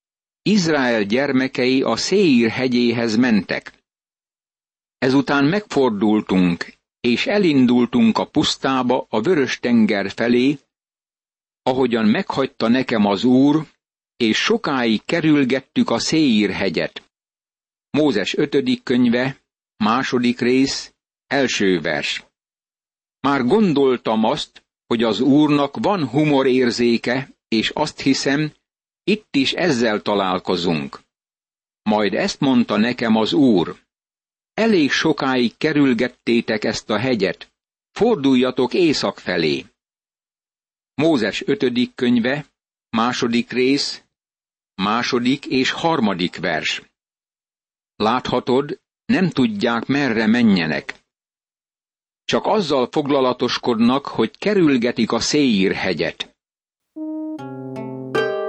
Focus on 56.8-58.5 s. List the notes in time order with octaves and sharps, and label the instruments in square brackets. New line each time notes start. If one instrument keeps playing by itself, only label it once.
[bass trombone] D#4
[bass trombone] C3 [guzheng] C#4
[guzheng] A3
[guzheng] G#3 C#5 [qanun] G4 G5 [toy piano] A4 A#4